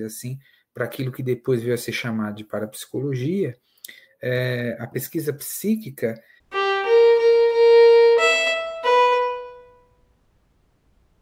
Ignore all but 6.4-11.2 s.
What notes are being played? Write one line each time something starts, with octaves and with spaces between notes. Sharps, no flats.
G4
A#4
A#4
A#4
E5
B4